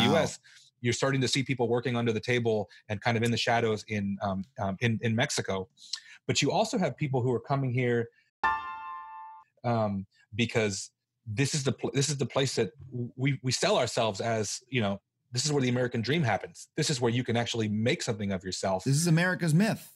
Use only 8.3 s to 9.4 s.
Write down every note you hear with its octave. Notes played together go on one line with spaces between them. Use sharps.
A5 C6 D6 F6 A6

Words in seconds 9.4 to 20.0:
um, because this is the pl- this is the place that we we sell ourselves as you know this is where the American dream happens. This is where you can actually make something of yourself. This is America's myth.